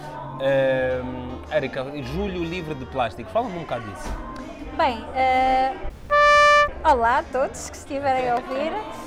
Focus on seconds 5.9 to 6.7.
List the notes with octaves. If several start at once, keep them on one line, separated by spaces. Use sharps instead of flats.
D5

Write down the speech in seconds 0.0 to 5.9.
Ehm, Érica, julho livre de plástico, fala-me um bocado disso. Bem, eh,